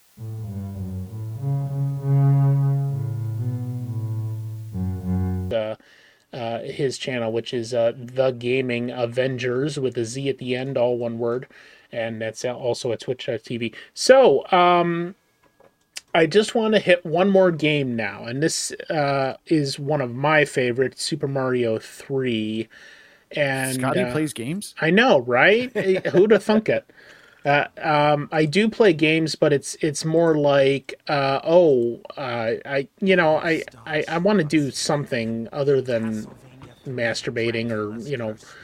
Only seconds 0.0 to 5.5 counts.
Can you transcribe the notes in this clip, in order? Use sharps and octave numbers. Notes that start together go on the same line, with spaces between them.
A2
G2
F#2
A2
C#3
C#3
C#3
A2
B2
A2
F#2
F#2